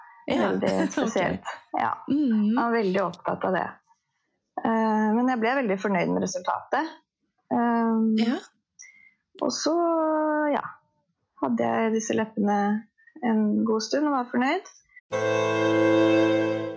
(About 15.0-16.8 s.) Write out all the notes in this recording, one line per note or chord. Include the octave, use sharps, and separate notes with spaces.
A2 E3 C5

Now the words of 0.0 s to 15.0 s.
Veldig spesielt. Okay. Ja. Jeg Han var veldig opptatt av det. Uh, men jeg ble veldig fornøyd med resultatet. Um, ja. Og så, ja Hadde jeg disse leppene en god stund og var fornøyd.